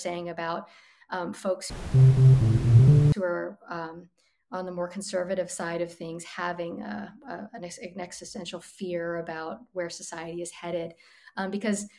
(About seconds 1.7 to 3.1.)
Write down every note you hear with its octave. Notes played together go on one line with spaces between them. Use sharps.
C3
C3
A2
A#2
C3
D3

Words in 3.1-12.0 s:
who are um, on the more conservative side of things having a, a, an existential fear about where society is headed um, because